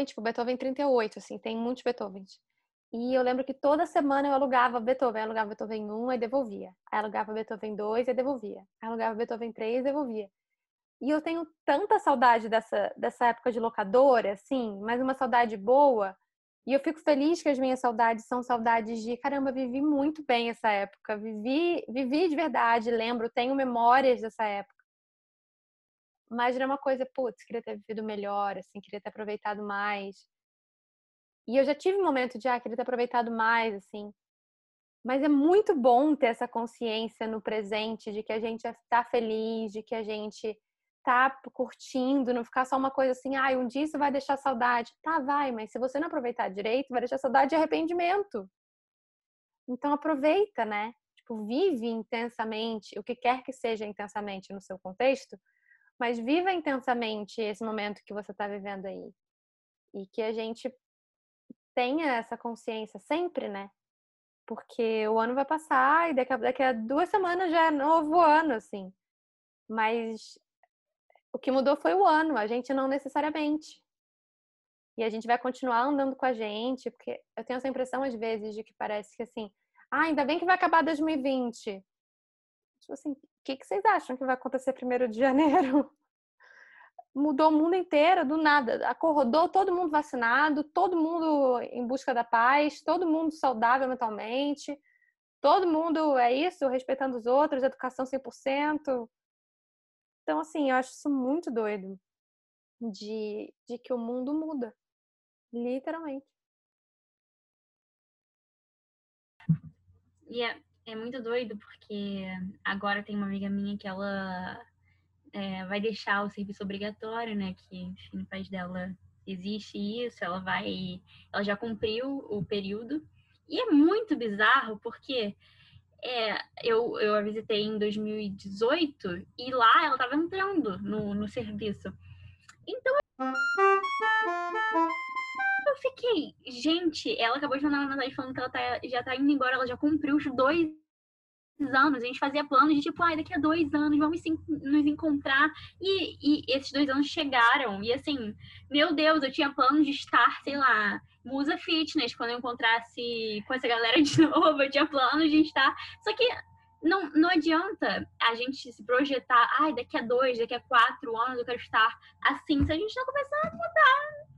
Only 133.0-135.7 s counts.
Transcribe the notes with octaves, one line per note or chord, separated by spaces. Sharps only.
C4
F6
G4
C#6
A4
F4
A4
E4
C6
C6
G5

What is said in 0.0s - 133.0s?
tipo, Beethoven 38, assim, tem muitos Beethovens. E eu lembro que toda semana eu alugava Beethoven. Eu alugava Beethoven 1 e devolvia. Aí alugava Beethoven 2 e devolvia. Aí alugava Beethoven 3 e devolvia. E eu tenho tanta saudade dessa, dessa época de locadora, assim, mas uma saudade boa. E eu fico feliz que as minhas saudades são saudades de caramba, vivi muito bem essa época. Vivi, vivi de verdade, lembro, tenho memórias dessa época. Mas era uma coisa, putz, queria ter vivido melhor, assim, queria ter aproveitado mais. E eu já tive um momento de, ah, queria ter aproveitado mais, assim. Mas é muito bom ter essa consciência no presente de que a gente está feliz, de que a gente tá curtindo, não ficar só uma coisa assim, ah, um dia isso vai deixar saudade. Tá, vai, mas se você não aproveitar direito, vai deixar saudade e arrependimento. Então aproveita, né? Tipo, vive intensamente, o que quer que seja intensamente no seu contexto, mas viva intensamente esse momento que você está vivendo aí. E que a gente tenha essa consciência sempre, né? Porque o ano vai passar e daqui a, daqui a duas semanas já é novo ano, assim. Mas o que mudou foi o ano, a gente não necessariamente. E a gente vai continuar andando com a gente, porque eu tenho essa impressão às vezes de que parece que assim, ah, ainda bem que vai acabar 2020. Tipo assim, o que, que vocês acham que vai acontecer primeiro de janeiro? Mudou o mundo inteiro, do nada. Acordou todo mundo vacinado, todo mundo em busca da paz, todo mundo saudável mentalmente, todo mundo é isso, respeitando os outros, educação 100%. Então, assim, eu acho isso muito doido de, de que o mundo muda, literalmente. E é, é muito doido porque agora tem uma amiga minha que ela é, vai deixar o serviço obrigatório, né? Que enfim, no país dela existe isso, ela vai. Ela já cumpriu o período. E é muito bizarro porque é, eu, eu a visitei em 2018 e lá ela estava entrando no, no serviço. Então